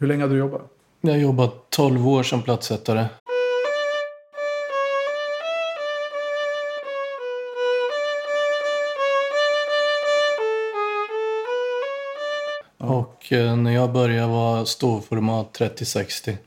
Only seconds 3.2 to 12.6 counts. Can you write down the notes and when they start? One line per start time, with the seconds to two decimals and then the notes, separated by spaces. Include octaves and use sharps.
3.29 B4
3.64 D5
4.36 D5
4.72 C#5
5.07 D5
5.43 E5
5.78 D5
6.14 D5
6.85 C#5
7.20 B4
7.56 B4
7.92 D5
8.27 D5
8.63 D5
8.98 C#5
9.33 D5
9.70 D5
10.05 D5
10.41 A4
10.76 G#4
11.11 A4
11.47 B4
11.82 C#5
12.18 D5